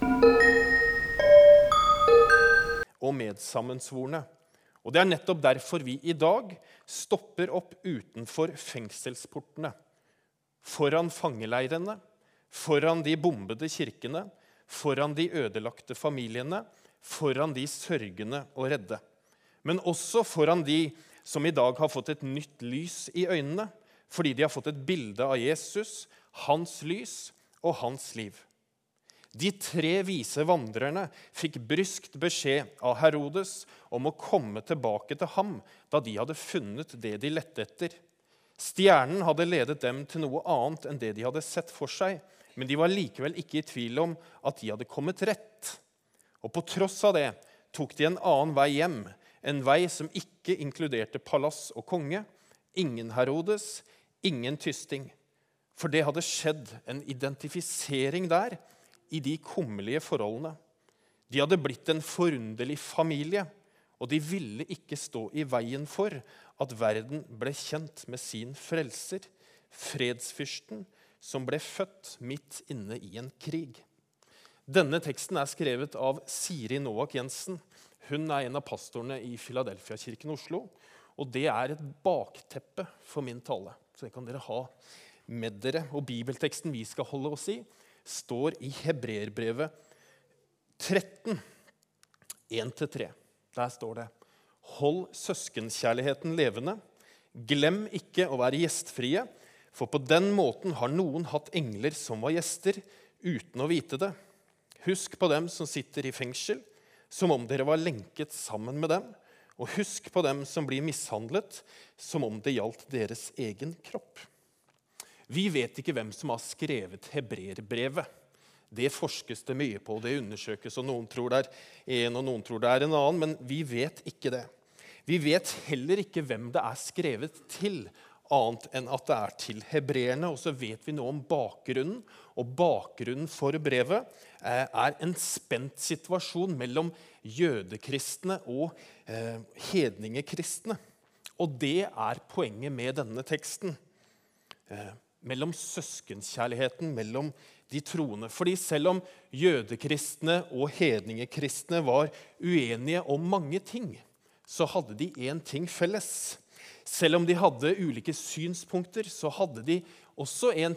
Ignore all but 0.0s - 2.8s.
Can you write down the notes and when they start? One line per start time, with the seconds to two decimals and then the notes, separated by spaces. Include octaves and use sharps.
0.02 C4
0.23 A#4
0.40 A#6
1.19 D5
1.72 D#6
2.08 A#4
2.30 G6